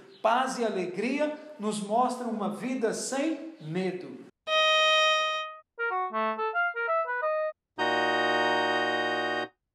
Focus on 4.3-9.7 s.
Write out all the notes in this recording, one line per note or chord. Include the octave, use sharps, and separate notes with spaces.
D#5
A#4
F#4
A3
A4
F5
A#4
E5
B4
D#5
A#2 D#4 F#4 A#5 D#6 G6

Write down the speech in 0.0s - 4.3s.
Paz e alegria nos mostram uma vida sem medo.